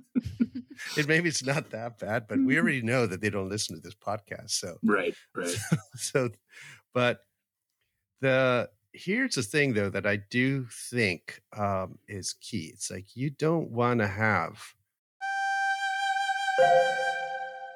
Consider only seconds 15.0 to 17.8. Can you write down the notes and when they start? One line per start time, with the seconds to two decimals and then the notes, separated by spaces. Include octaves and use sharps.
15.22 G5
16.58 C5 F5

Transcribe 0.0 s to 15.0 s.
it maybe it's not that bad, but we already know that they don't listen to this podcast. So right, right. So, so but the here's the thing though that I do think um, is key. It's like you don't want to have